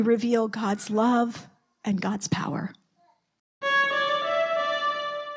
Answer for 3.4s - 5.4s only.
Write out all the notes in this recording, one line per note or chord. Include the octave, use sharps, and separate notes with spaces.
C#5
D5
E5
D5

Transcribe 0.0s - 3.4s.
reveal God's love and God's power.